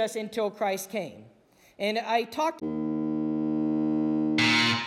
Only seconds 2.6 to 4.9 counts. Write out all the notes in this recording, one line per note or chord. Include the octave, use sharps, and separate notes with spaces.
D#2
A#2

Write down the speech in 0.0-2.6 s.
us until Christ came. And I talked